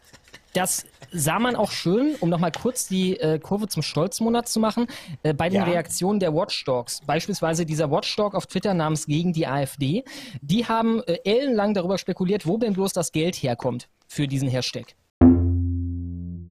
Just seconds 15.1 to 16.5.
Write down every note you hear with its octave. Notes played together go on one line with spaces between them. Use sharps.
F2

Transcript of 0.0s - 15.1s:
Das sah man auch schön, um nochmal kurz die äh, Kurve zum Stolzmonat zu machen, äh, bei den ja. Reaktionen der Watchdogs. Beispielsweise dieser Watchdog auf Twitter namens gegen die AfD. Die haben äh, ellenlang darüber spekuliert, wo denn bloß das Geld herkommt für diesen Hashtag.